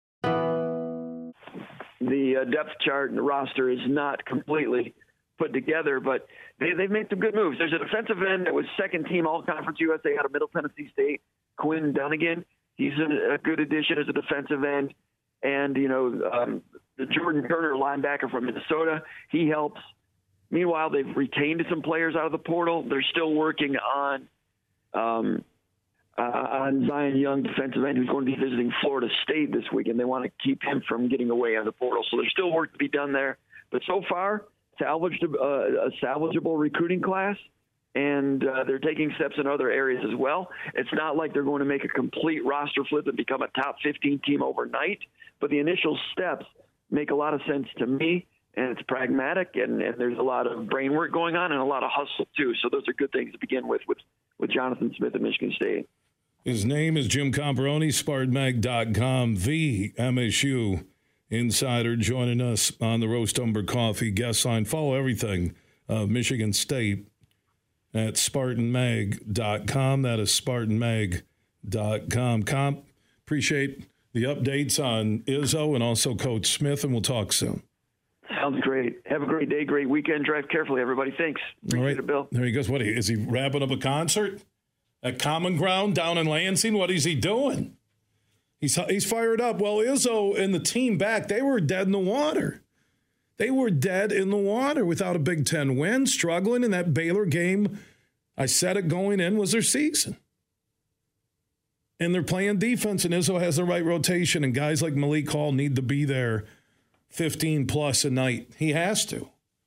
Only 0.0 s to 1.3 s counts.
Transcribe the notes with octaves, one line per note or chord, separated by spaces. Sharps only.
E3 B3